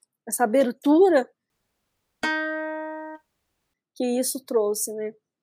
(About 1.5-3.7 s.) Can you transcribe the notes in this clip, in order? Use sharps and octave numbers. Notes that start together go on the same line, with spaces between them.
D#4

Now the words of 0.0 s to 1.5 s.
essa abertura